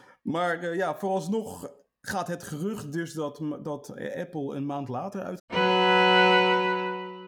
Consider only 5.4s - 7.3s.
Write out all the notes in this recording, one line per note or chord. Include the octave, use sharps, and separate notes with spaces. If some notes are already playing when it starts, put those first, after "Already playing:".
F#3 B4